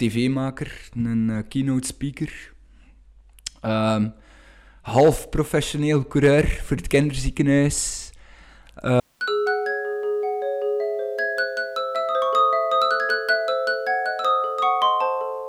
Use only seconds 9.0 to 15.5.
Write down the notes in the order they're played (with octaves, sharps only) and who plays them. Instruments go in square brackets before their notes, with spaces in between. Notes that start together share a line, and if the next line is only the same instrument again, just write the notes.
[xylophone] F#6
G#4 E6
F#5 F#6
C#5 G#6
G#4
G#4
F#5
C#5
G#4
E5
C5
E5 G#6
C5 F#6
E5 F#6
C5 E6
E5 E6
D#6
C5
C#6
A4 D#6
E5
C5 D#6
E6
A4 F#6
G#6
A4 F#6
E5 F#6
C5 E6
A4 F#6
F#5 G#6
D#5 F#6
E6
C5 D#6
A4
D#6
F#5 C#6
D#5 C6
C5 A5
A4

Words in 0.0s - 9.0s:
tv-maker, een keynote speaker. Um, half professioneel coureur voor het kinderziekenhuis.